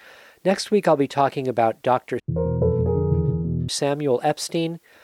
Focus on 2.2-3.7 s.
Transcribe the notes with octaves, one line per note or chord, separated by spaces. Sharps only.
E2
A#4 C5
B2
F2 A4 B4
F2
G#4 A#4
D3
E2
E2
B2